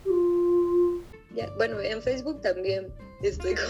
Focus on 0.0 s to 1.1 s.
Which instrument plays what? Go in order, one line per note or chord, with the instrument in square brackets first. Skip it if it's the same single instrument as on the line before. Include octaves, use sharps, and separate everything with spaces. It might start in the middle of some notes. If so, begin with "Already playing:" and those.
[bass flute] G4
F4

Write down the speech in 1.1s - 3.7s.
ya. Bueno, en Facebook también estoy